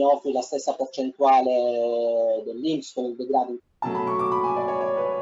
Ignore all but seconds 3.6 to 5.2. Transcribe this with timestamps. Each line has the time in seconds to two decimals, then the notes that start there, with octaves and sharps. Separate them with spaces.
3.82 B2 F#3 A3 A5
3.95 B5
4.07 C#6
4.19 D6
4.32 B5
4.44 G#5
4.56 D5
4.68 C#5
4.81 C#5
4.97 B4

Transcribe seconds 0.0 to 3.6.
offri la stessa percentuale dell'Inps con il degrado in